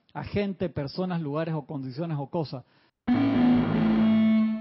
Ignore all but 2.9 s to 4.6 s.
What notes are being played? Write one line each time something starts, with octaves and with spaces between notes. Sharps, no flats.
B3
A2 C#4
A1 B3
G#1
G#1 A3